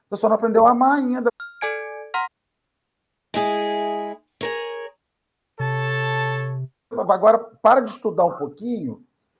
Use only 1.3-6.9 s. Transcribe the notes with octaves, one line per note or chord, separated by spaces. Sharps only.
F6
A4 D5 G#5 G#6 D7
F#5 A#5 C6 F6 A#6
G#3 E4 G#4
G#4 A#4 C#5
C3 A4 C#5 A5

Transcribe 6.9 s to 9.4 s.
Agora, para de estudar um pouquinho